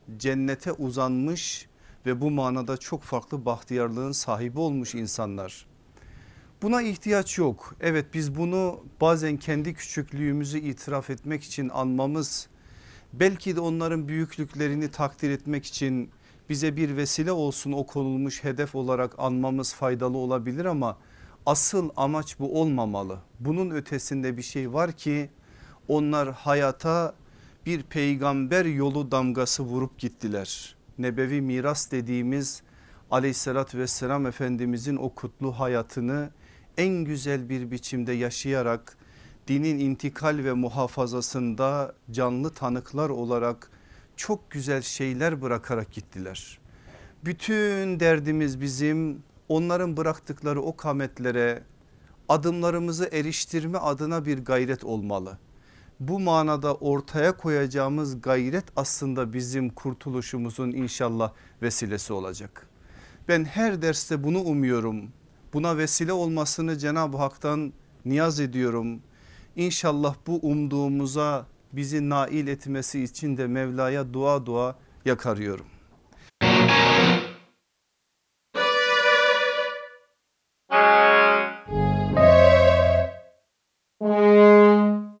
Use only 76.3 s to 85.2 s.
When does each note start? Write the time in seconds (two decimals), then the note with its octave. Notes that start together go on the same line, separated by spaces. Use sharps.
76.42 A#2 F#3 A#3
76.69 B2 D#3 C#4 A#4 C#5 G#5
76.97 F3 B3 F4 A#4
78.55 B4 D5
80.72 F#3 G#3 C#4
81.69 G1 G#4
82.17 F2 C5 C#5 D#5 E5
84.02 G#3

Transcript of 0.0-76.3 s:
cennete uzanmış ve bu manada çok farklı bahtiyarlığın sahibi olmuş insanlar. Buna ihtiyaç yok. Evet biz bunu bazen kendi küçüklüğümüzü itiraf etmek için anmamız belki de onların büyüklüklerini takdir etmek için bize bir vesile olsun o konulmuş hedef olarak anmamız faydalı olabilir ama asıl amaç bu olmamalı. Bunun ötesinde bir şey var ki onlar hayata bir peygamber yolu damgası vurup gittiler nebevi miras dediğimiz aleyhissalatü vesselam efendimizin o kutlu hayatını en güzel bir biçimde yaşayarak dinin intikal ve muhafazasında canlı tanıklar olarak çok güzel şeyler bırakarak gittiler. Bütün derdimiz bizim onların bıraktıkları o kametlere adımlarımızı eriştirme adına bir gayret olmalı bu manada ortaya koyacağımız gayret aslında bizim kurtuluşumuzun inşallah vesilesi olacak. Ben her derste bunu umuyorum. Buna vesile olmasını Cenab-ı Hak'tan niyaz ediyorum. İnşallah bu umduğumuza bizi nail etmesi için de Mevla'ya dua dua yakarıyorum.